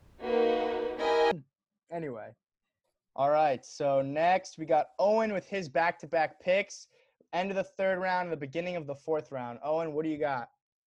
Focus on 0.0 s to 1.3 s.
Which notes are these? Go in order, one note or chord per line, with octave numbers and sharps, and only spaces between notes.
A#3 D#4 F#4 B4
E4 G4 A#4 D#5 G#5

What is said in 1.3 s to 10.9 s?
Anyway, All right. So next we got Owen with his back-to-back picks. End of the third round and the beginning of the fourth round. Owen, what do you got?